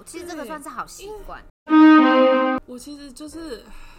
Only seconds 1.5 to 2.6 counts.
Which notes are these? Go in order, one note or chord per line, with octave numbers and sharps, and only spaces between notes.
D#4
C4